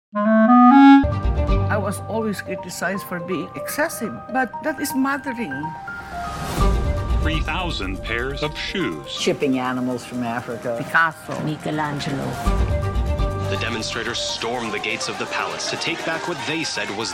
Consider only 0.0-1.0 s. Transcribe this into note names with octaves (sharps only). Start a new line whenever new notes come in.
G#3
A3
B3
C#4